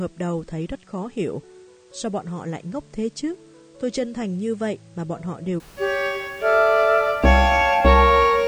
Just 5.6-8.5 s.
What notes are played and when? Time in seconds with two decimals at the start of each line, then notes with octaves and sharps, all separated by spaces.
5.79 G4 C#5
6.42 A4 D5 E5 F6
7.24 C2 C#5 F5 G5 A5
7.85 C2 A#4 C#5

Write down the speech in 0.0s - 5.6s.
hợp đầu thấy rất khó hiểu. Sao bọn họ lại ngốc thế chứ? Tôi chân thành như vậy mà bọn họ đều